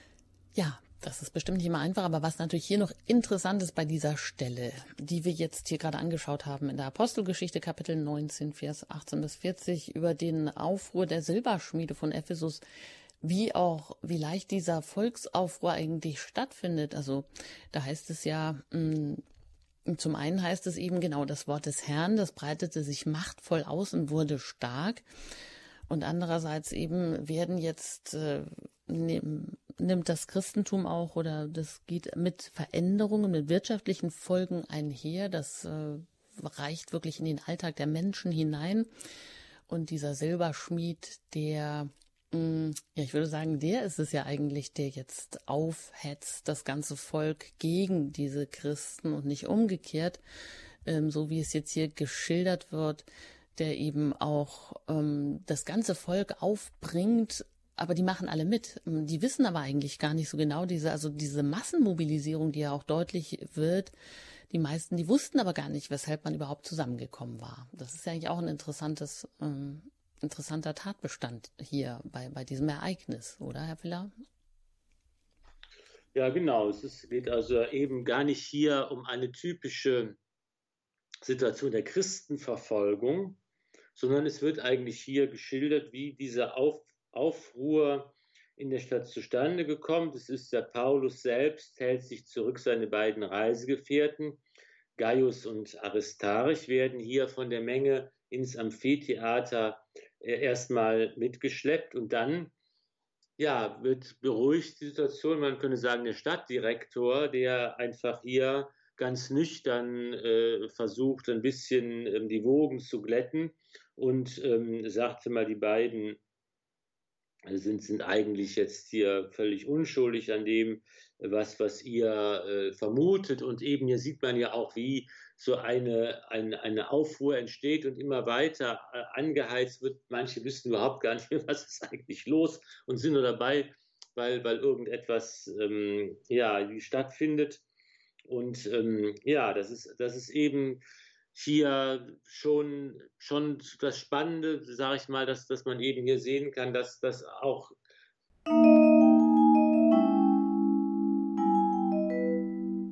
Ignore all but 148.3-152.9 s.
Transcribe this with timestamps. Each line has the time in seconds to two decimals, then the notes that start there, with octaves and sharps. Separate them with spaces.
148.46 A#3 D#4 E5
148.64 D#5
148.76 D#5
148.83 E5
149.01 G5
149.20 G#5
149.37 G#5
149.55 D#5
149.73 E5
149.91 G#3 C#4 E4 G5
151.37 G3 B3 E4 G#5
151.55 G#5
151.73 G5
151.92 D#5
152.10 B4